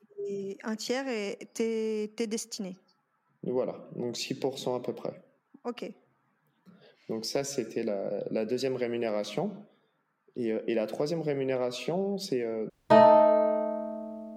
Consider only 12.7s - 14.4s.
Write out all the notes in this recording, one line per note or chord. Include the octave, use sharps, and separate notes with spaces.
A3 D#4